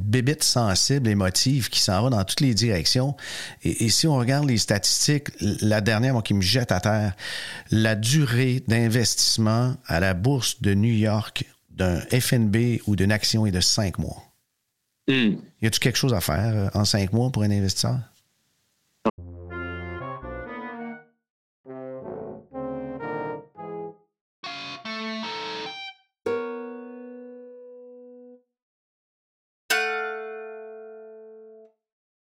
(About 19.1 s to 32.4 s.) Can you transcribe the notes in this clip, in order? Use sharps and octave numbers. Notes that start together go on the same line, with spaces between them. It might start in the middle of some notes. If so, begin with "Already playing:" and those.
F2
F#3 F4
C3 C4 C#5
B1 F3 D4
A2 D3 A#3 B3
D#3 F#5
C3
G#1 F#2 B2 F#3 A3
D2 C#3 C4
C2 A#2 D3 D#3 A#3 A#4
G#2 E3 G#4
F#4 F5
A3
D#4 A4
G5
B3 A#4 C#5
A3 F5 F#5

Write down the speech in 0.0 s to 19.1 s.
bébite sensible, émotive qui s'en va dans toutes les directions. Et, si on regarde les statistiques, la dernière moi, qui me jette à terre, la durée d'investissement à la bourse de New York d'un FNB ou d'une action est de cinq mois. Hmm. Y a-t-il quelque chose à faire euh, en cinq mois pour un investisseur? Ça